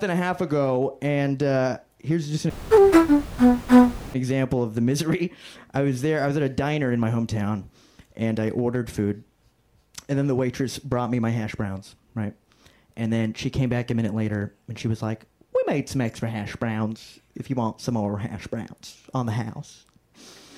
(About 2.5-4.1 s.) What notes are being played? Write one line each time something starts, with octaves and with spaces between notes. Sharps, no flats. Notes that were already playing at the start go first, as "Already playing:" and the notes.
A4
G4
E4
D4
B3
B3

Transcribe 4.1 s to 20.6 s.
example of the misery. I was there, I was at a diner in my hometown, and I ordered food. And then the waitress brought me my hash browns, right? And then she came back a minute later, and she was like, We made some extra hash browns if you want some more hash browns on the house.